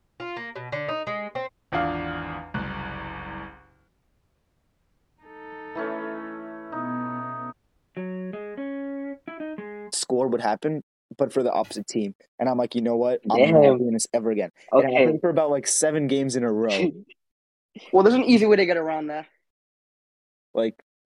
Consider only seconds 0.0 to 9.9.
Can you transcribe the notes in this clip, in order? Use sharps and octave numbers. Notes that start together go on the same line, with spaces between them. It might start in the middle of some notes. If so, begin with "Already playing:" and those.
F4
A#3
B2
D3
D#4
G#3
C4
G#1 E2 D4 F4 F5 D#6
F#1 C2 F#6
D#4 A4
E3 A3 C#4
B2 B3 D#4
F#3
G#3
C#4
E4
D#4
G#3